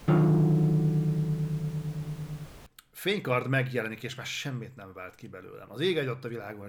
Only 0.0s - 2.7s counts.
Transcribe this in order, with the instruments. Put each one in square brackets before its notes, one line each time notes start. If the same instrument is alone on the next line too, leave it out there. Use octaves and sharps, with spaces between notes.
[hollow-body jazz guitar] D3 D#3 F#3 F4